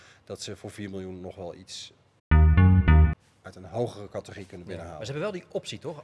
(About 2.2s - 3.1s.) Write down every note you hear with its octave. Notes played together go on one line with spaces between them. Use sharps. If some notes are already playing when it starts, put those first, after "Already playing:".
D#2
F#2
D#2